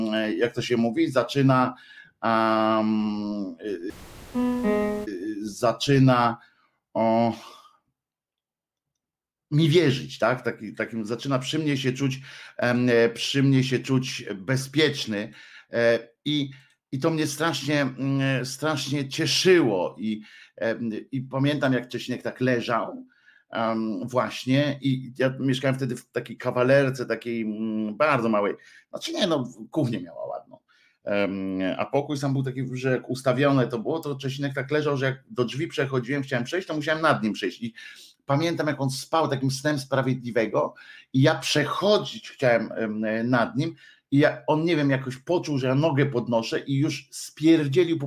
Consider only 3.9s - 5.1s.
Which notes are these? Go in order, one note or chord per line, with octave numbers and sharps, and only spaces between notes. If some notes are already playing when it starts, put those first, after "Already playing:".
B3
G#3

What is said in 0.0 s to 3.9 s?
jak to się mówi, zaczyna um,